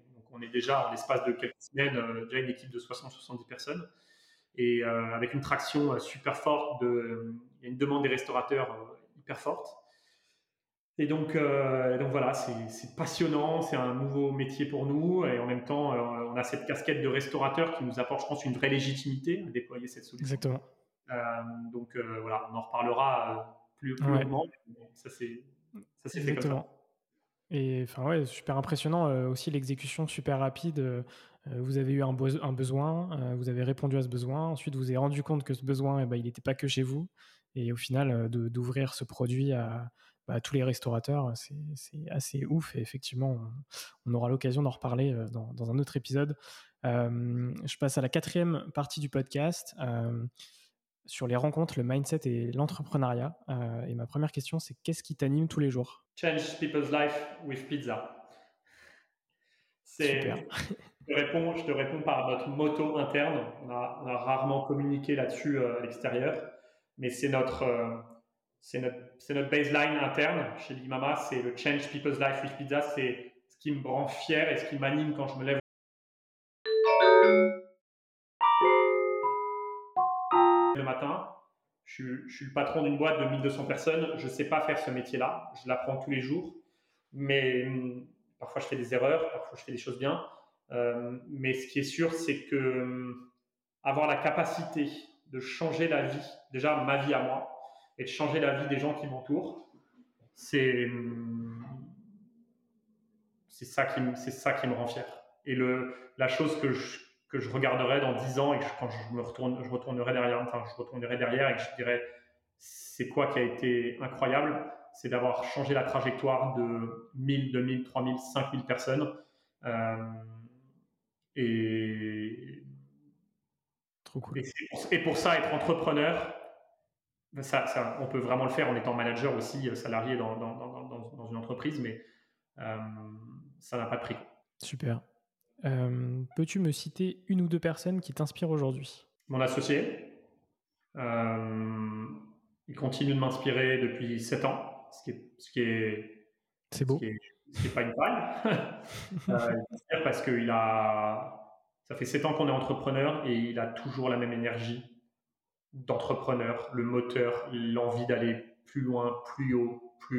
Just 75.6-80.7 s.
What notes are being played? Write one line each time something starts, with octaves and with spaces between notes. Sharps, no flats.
A4
C#5 D5 E5 A#5 C#6
F#4 G4 A4 C#5 A#5 D#6
G#3 F#4 C#5 E6
A#5 B5 D6
F#4 G#4 C5 C7
B5
F#5 C6 C#6
F4 G5 A5 A#5 D#6 E6